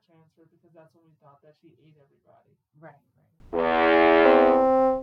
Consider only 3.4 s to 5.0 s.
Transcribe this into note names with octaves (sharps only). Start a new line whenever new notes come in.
E2
C4